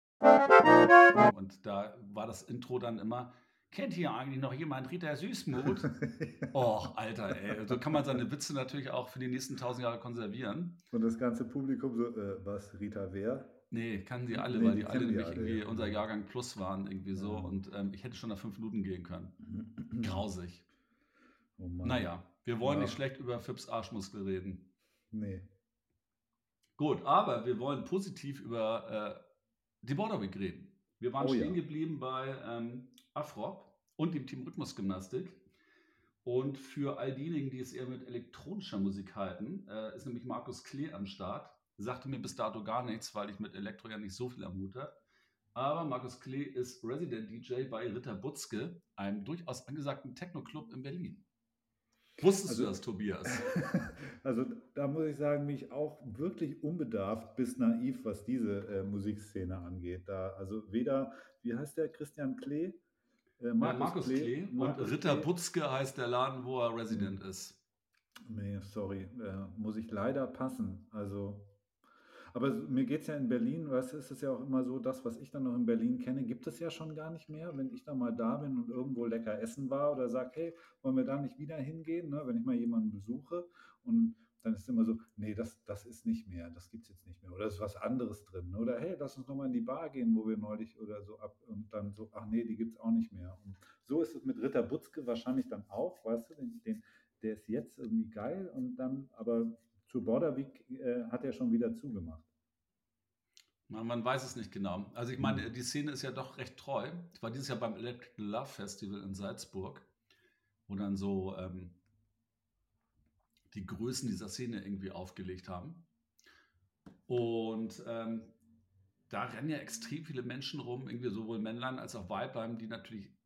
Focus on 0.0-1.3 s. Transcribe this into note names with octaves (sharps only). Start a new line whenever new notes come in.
A3 C4 D4
C#4
G4 A4 C5 F5
A#2 F3 A#3 D#4 A#5
F4 C#5
B2 D3 G#3 A3 G#4